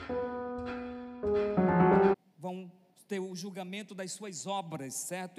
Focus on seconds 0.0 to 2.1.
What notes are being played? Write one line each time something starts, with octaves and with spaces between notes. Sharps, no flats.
B3
G#3
F#3
F3
F#3
G3